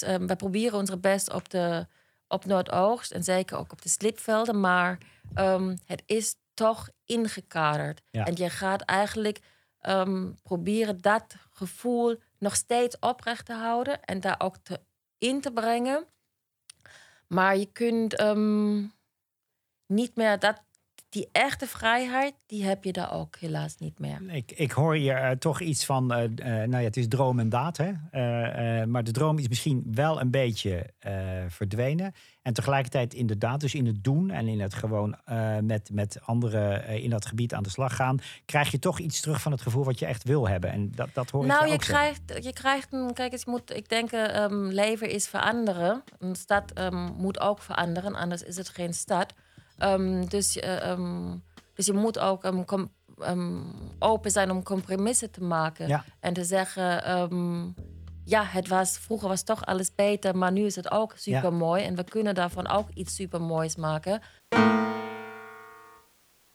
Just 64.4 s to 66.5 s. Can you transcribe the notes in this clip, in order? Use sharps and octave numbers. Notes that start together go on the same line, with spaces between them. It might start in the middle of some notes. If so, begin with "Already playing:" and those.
A2 A#3